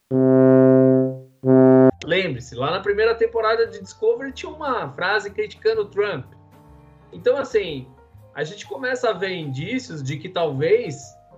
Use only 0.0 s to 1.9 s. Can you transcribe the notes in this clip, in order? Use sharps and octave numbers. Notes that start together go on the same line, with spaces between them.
C3
C3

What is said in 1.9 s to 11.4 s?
Lembre-se, lá na primeira temporada de Discovery tinha uma frase criticando Trump. Então, assim, a gente começa a ver indícios de que talvez